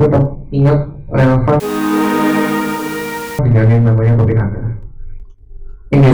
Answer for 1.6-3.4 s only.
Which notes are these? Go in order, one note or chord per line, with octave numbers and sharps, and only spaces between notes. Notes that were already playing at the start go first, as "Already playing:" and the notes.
Already playing: D#3 G#3 B3 D#4 G#4
A#4
A#4